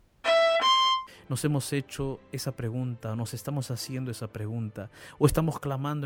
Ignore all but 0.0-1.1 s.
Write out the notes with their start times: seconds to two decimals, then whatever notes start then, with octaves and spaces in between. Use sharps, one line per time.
0.25 E5
0.61 C6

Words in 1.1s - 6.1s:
nos hemos hecho esa pregunta, nos estamos haciendo esa pregunta, o estamos clamando